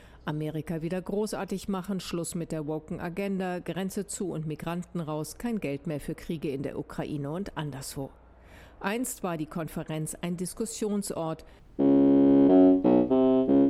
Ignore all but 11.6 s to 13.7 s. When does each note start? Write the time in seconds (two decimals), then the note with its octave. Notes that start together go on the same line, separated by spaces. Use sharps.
11.79 C#2
12.49 F#2
12.84 B1
13.10 C3
13.47 C#2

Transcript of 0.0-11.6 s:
Amerika wieder großartig machen, Schluss mit der woken Agenda, Grenze zu und Migranten raus, kein Geld mehr für Kriege in der Ukraine und anderswo. Einst war die Konferenz ein Diskussionsort.